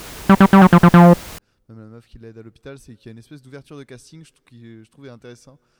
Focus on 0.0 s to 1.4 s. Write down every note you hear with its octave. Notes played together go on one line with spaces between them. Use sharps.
G3
G3
G3
F#3
F3
F3
F3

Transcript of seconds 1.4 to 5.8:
même la meuf qui l'aide à l'hôpital, c'est qu'il y a une espèce d'ouverture de casting je, qui je trouvais intéressant.